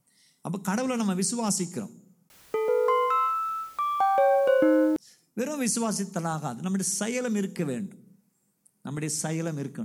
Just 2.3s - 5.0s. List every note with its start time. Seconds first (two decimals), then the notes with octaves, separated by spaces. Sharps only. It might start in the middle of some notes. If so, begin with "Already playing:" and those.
2.54 A4
2.68 B4
2.88 C6
3.10 E6
3.79 D6
4.00 G5
4.18 C#5
4.47 C5
4.62 D#4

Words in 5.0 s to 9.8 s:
வெறும் விசுவாசித்தலாகாது. நம்முடைய செயலம் இருக்க வேண்டும். நம்முடைய செயலம் இருக்கணும்.